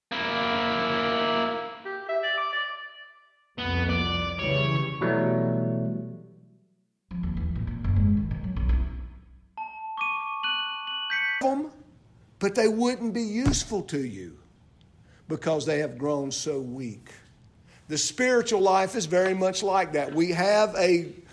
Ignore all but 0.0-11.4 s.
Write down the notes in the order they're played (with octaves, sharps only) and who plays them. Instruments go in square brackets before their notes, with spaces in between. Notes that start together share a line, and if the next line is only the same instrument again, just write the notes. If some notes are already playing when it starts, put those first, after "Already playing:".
[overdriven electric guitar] A#3 E4
[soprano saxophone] G4
E5
D5
D6
D5
[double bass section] C2 F2 [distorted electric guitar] B3
[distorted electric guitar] D5
[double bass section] C#3 E3 G3 [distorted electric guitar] C#5
[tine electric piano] B2 E3 F#3 G3 A3
[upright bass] F3
D#2
E3
A#2
A#2
F#1
G#2
D#3
B2
F#3
B1
E4
[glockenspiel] A5
C#6 D6 D#7
F#6 D#7 F#7
F#7
G6 B6 C#7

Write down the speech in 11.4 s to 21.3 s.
them, but they wouldn't be useful to you because they have grown so weak. The spiritual life is very much like that. We have a